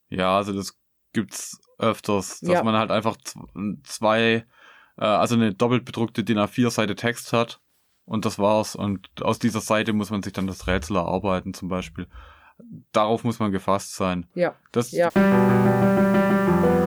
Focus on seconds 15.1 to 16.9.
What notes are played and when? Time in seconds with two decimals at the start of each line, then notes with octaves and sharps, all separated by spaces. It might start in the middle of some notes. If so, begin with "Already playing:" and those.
15.16 G3
15.32 B2
15.49 B2
15.65 G3
15.82 G3
15.97 G3
16.14 G3
16.30 G3
16.47 F2
16.63 B3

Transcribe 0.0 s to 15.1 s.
Ja, also das gibt's öfters, dass ja. man halt einfach zwei, äh, also eine doppelt bedruckte DIN A4 Seite Text hat und das war's. Und aus dieser Seite muss man sich dann das Rätsel erarbeiten zum Beispiel darauf muss man gefasst sein. Ja. Das ja.